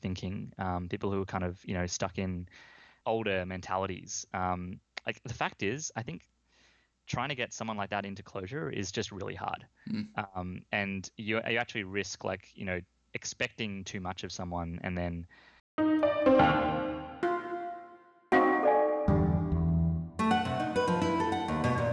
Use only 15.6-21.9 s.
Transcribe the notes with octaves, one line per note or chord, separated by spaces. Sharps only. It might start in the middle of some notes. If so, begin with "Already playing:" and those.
D#4
D5
C4
D#2
F4
C4 D#4 F#4 F5 F#5
A4 D5 G#5
E2 G2 D3 G3
E2
A3
F#5
C3
D#4
B4
F3
E4
A4
F#5
D#2
B2
A#2